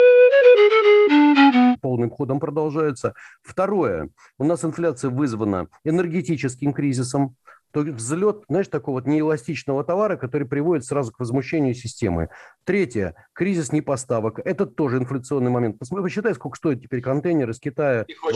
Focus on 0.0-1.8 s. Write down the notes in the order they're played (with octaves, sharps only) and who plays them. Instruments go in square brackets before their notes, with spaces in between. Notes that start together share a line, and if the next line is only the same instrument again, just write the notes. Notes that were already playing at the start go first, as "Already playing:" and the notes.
Already playing: [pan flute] B4
C#5
B4
G#4
A4
G#4
D4
C#4
B3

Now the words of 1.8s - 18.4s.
полным ходом продолжается. Второе. У нас инфляция вызвана энергетическим кризисом, то взлет, знаешь, такого вот неэластичного товара, который приводит сразу к возмущению системы. Третье. Кризис непоставок. Это тоже инфляционный момент. Посчитай, сколько стоит теперь контейнер из Китая Их в